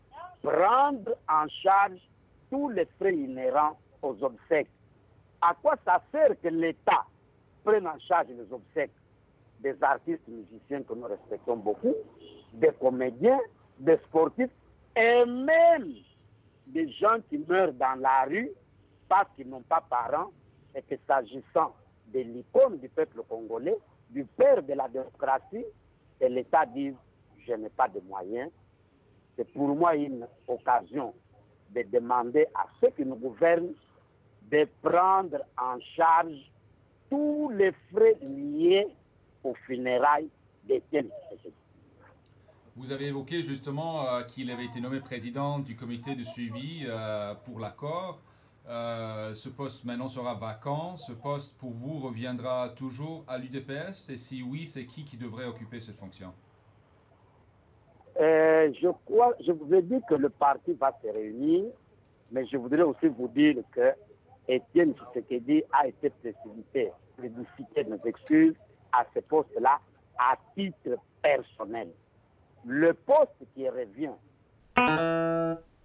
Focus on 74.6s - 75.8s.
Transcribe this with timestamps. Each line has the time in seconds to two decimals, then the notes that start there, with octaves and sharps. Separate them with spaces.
74.78 B3
74.88 D#3
74.98 E3